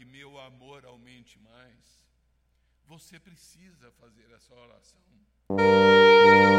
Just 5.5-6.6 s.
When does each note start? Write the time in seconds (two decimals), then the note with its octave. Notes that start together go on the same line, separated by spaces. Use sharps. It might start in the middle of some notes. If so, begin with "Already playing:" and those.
Already playing: G2
5.59 A#4
6.22 G2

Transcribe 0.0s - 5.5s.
meu amor aumente mais. Você precisa fazer essa oração.